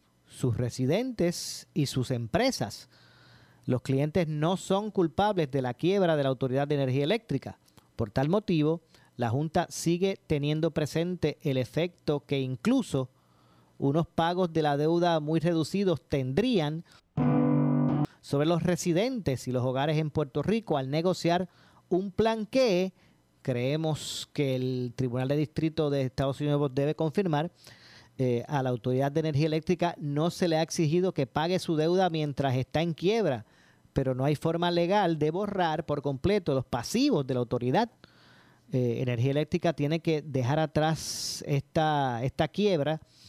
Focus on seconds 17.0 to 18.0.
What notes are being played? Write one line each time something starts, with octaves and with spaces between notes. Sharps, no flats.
D3 B3 D4
D3